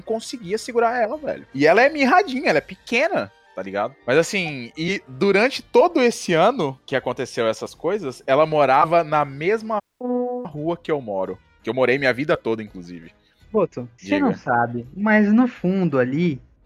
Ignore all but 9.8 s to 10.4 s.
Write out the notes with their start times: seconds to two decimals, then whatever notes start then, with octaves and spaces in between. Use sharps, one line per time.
10.01 B3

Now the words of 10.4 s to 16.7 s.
rua que eu moro. Que eu morei minha vida toda, inclusive. Boto, você não sabe, mas no fundo ali